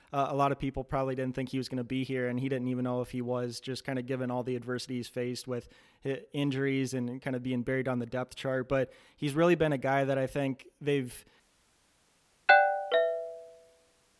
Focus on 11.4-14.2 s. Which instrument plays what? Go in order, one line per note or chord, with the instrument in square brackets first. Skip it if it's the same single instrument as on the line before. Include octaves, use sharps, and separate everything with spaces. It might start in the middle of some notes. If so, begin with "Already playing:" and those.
[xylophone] D5 F#5 G5 F#6 E7
B4 E5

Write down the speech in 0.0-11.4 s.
uh, a lot of people probably didn't think he was going to be here, and he didn't even know if he was, just kind of given all the adversity he's faced with injuries and kind of being buried on the depth chart. But he's really been a guy that I think they've–